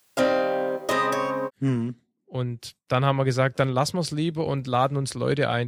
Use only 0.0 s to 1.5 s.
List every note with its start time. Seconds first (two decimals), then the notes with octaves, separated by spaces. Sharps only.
0.17 D#3 G3 C4 F5
0.89 C#3 G#3 C4 D#5
1.12 C#5